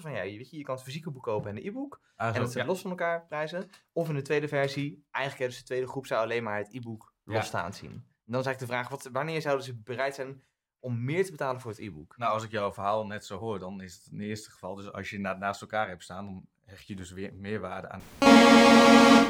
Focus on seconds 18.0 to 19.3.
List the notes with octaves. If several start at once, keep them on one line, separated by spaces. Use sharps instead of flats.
A#3 C#4